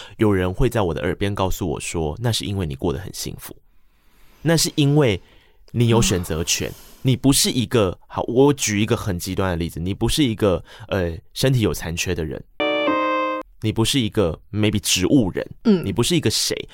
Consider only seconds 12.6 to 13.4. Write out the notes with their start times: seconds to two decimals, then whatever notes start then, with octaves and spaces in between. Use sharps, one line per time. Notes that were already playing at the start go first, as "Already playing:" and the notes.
Already playing: D#4 F#4 A4 D5
12.87 D#4 C5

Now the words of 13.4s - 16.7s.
你不是一个 maybe 植物人，嗯，你不是一个谁，